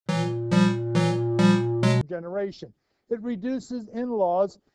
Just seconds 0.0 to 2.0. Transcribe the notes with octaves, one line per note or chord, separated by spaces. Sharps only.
A#2 E3 F#3
F3 G3
E3 F#3
F3 G3
B2 F#3 G#3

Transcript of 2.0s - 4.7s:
generation. It reduces in laws